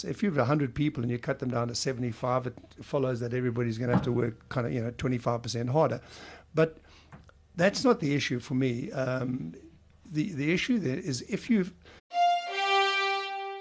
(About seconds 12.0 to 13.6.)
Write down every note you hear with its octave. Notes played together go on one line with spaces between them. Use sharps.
F5
G4